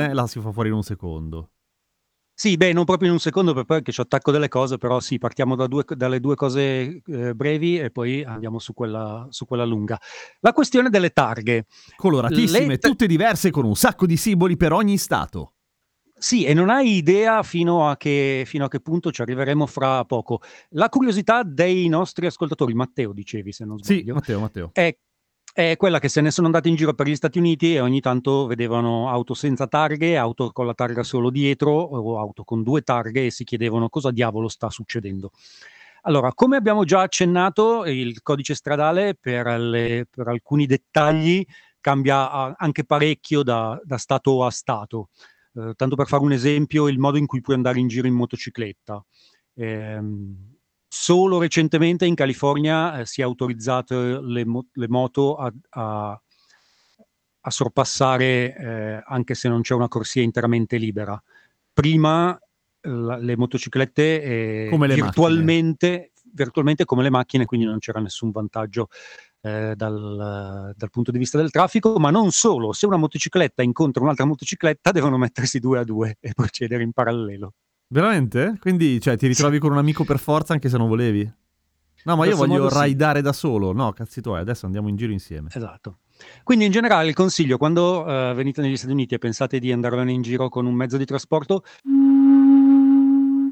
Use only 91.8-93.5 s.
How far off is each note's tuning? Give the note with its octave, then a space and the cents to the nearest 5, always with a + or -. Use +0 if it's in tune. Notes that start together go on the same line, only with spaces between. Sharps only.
C#4 -25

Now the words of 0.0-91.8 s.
me la si fa fuori in un secondo. Sì, beh, non proprio in un secondo per poi che ci attacco delle cose, però sì, partiamo da due- dalle due cose eh, brevi e poi andiamo su quella, su quella lunga. La questione delle targhe. Coloratissime, Le tutte diverse, con un sacco di simboli per ogni stato. Sì, e non hai idea fino a, che, fino a che punto ci arriveremo fra poco. La curiosità dei nostri ascoltatori, Matteo dicevi se non Sì, sbaglio, Matteo, Matteo. è, è quella che se ne sono andati in giro per gli Stati Uniti e ogni tanto vedevano auto senza targhe, auto con la targa solo dietro o auto con due targhe e si chiedevano cosa diavolo sta succedendo. Allora, come abbiamo già accennato, il codice stradale per, le- per alcuni dettagli cambia anche parecchio da, da stato a stato. Eh, tanto per fare un esempio, il modo in cui puoi andare in giro in motocicletta. Ehm, solo recentemente in California eh, si è autorizzato le, mo- le moto a, a- a sorpassare eh, anche se non c'è una corsia interamente libera. Prima la- le motociclette eh, Come le virtualmente, virtualmente come le macchine, quindi non c'era nessun vantaggio eh, dal, dal punto di vista del traffico, ma non solo, se una motocicletta incontra un'altra motocicletta devono mettersi due a due e procedere in parallelo. Veramente? Quindi, cioè, ti ritrovi con un amico per forza anche se non volevi? No, ma io voglio modo sì. raidare da solo. No, cazzi tuoi, adesso andiamo in giro insieme. Esatto. Quindi in generale il consiglio, quando eh, venite negli Stati Uniti e pensate di andarvene in giro con un mezzo di trasporto,